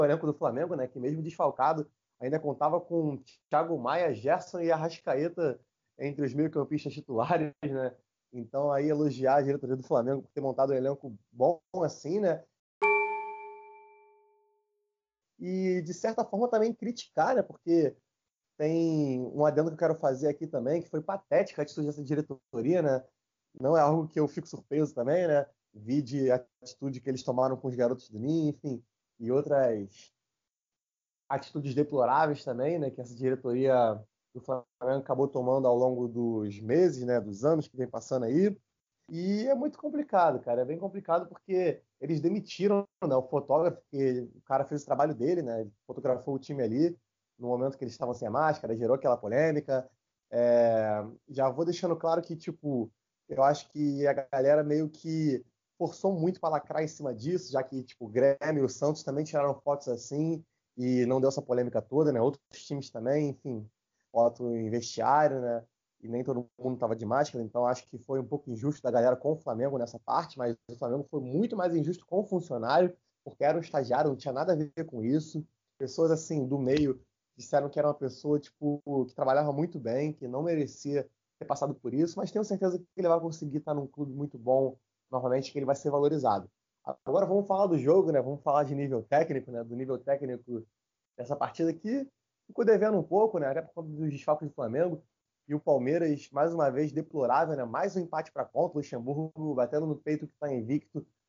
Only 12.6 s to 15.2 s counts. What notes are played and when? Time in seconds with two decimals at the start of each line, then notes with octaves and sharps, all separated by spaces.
12.82 G#4 A5 D7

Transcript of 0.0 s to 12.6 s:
o elenco do Flamengo, né? Que mesmo desfalcado ainda contava com Thiago Maia, Gerson e Arrascaeta entre os meio-campistas titulares, né? Então aí elogiar a diretoria do Flamengo por ter montado um elenco bom assim, né?